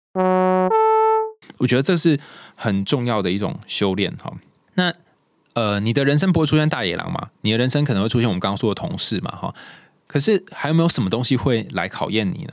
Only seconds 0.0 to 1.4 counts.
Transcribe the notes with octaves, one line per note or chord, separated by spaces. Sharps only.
F#3
A4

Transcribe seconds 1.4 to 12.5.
我觉得这是很重要的一种修炼哈。那。呃，你的人生不会出现大野狼嘛？你的人生可能会出现我们刚刚说的同事嘛？哈，可是还有没有什么东西会来考验你呢？